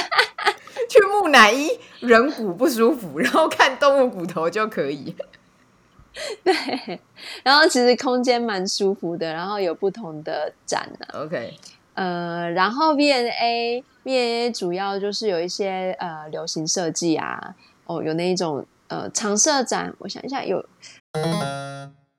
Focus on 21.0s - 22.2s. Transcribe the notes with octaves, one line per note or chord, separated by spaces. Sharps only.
D#3
E3
G#3
C#3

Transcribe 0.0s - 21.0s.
去木乃伊人骨不舒服，然后看动物骨头就可以。对，然后其实空间蛮舒服的，然后有不同的展。OK，呃，然后 V&A V&A 主要就是有一些呃流行设计啊，哦，有那一种呃常设展，我想一下有。